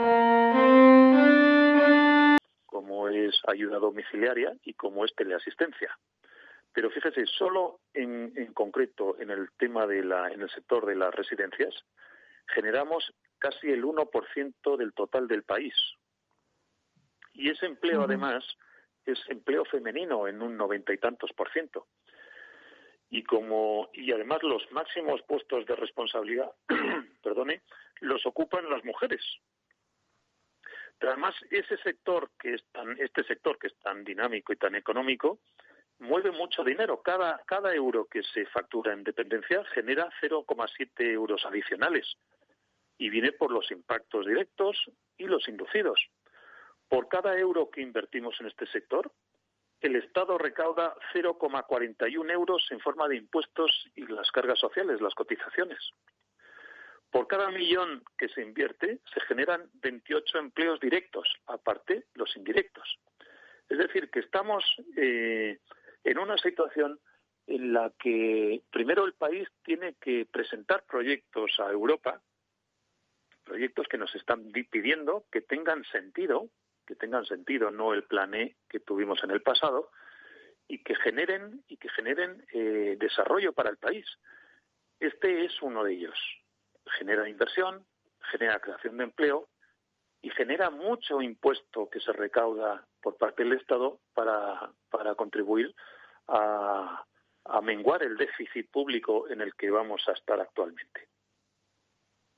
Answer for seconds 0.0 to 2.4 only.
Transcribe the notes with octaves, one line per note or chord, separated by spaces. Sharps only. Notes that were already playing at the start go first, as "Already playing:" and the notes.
Already playing: A#3
C4
D4
D4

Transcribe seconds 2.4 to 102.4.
como es ayuda domiciliaria y como es teleasistencia. Pero fíjese, solo en, en, concreto en el tema de la, en el sector de las residencias, generamos casi el 1% del total del país. Y ese empleo, además, es empleo femenino en un noventa y tantos por ciento y como y además los máximos puestos de responsabilidad, perdone, los ocupan las mujeres. Pero además ese sector que es tan este sector que es tan dinámico y tan económico mueve mucho dinero. Cada cada euro que se factura en dependencia genera 0,7 euros adicionales y viene por los impactos directos y los inducidos. Por cada euro que invertimos en este sector, el Estado recauda 0,41 euros en forma de impuestos y las cargas sociales, las cotizaciones. Por cada millón que se invierte, se generan 28 empleos directos, aparte los indirectos. Es decir, que estamos eh, en una situación en la que primero el país tiene que presentar proyectos a Europa, proyectos que nos están pidiendo que tengan sentido, que tengan sentido, no el plan E que tuvimos en el pasado, y que generen y que generen eh, desarrollo para el país. Este es uno de ellos. Genera inversión, genera creación de empleo y genera mucho impuesto que se recauda por parte del Estado para, para contribuir a, a menguar el déficit público en el que vamos a estar actualmente.